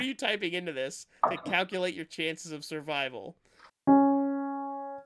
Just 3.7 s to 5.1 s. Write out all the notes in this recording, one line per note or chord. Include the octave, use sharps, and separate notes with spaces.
C#4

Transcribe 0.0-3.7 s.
are you typing into this to calculate your chances of survival?